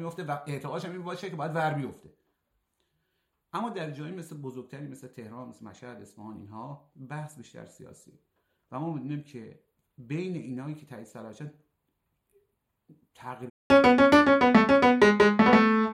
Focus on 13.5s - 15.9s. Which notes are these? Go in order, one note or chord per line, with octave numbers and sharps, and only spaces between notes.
C#4
B3
C#4
D4
C#4
B3
A3
C#4
B3
G#3
G#3
A3
B3
A3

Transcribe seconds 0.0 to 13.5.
میفته و اعتقادش این باشه که باید ور بیفته. اما در جایی مثل بزرگتری مثل تهران مثل مشهد اصفهان اینها بحث بیشتر سیاسی. و ما می‌دونیم که بین اینایی که تایید صلاحیت تغییر